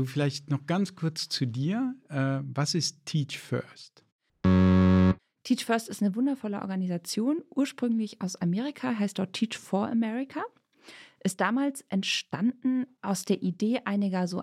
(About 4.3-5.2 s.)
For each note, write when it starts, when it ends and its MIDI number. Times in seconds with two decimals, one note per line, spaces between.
4.44 5.11 42